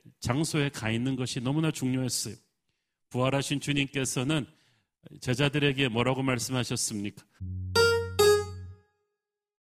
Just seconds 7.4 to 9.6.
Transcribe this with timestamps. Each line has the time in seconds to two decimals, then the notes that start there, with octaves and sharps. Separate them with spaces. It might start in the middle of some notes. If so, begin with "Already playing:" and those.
Already playing: F#2
7.76 A#4
8.19 G#4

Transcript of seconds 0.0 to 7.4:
장소에 가 있는 것이 너무나 중요했어요. 부활하신 주님께서는 제자들에게 뭐라고 말씀하셨습니까?